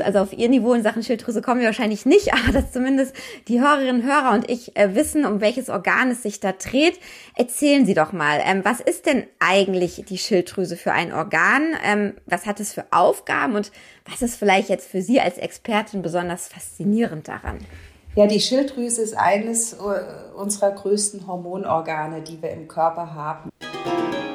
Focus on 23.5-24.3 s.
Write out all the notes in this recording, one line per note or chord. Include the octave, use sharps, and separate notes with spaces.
D#5 G#5 B5
G4 D#5 C6
F3 A#3 E4 C5
G#3 D#4 D5
C#4 G#4 G5 G#5